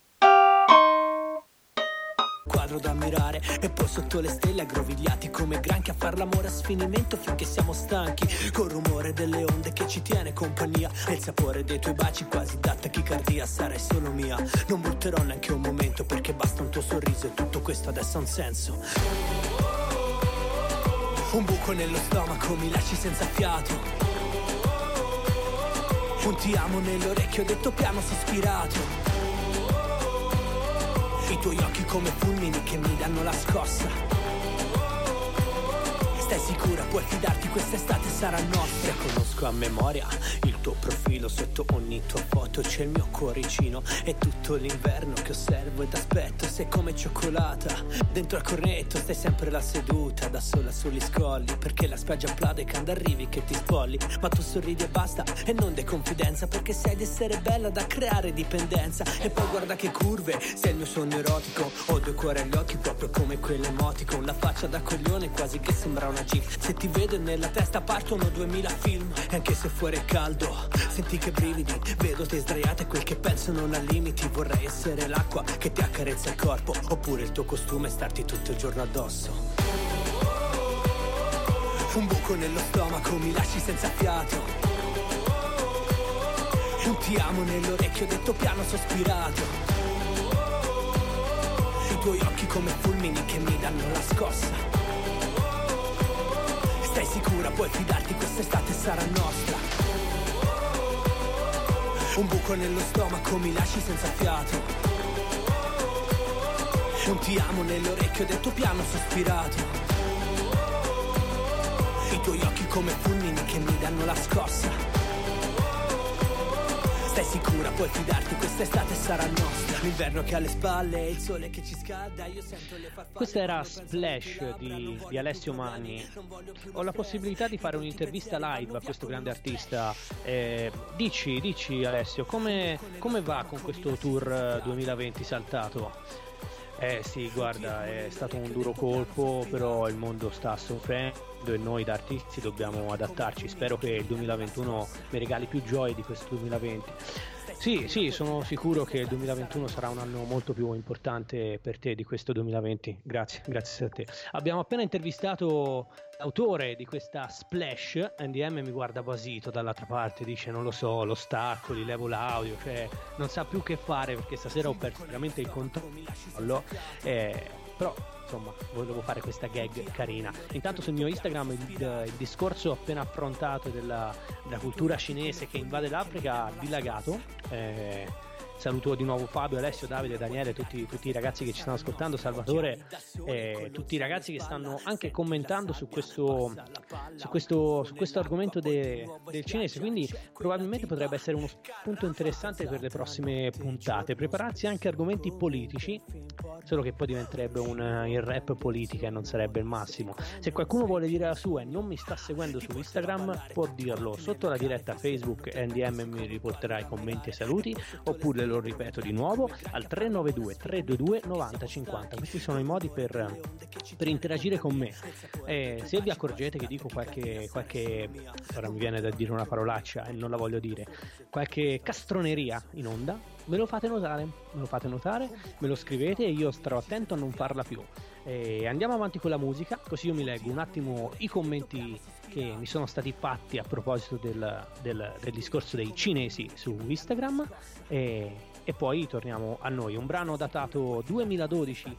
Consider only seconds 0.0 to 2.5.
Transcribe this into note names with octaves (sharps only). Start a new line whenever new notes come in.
G4 F5
D#4 C6 C#6
D#5
D#6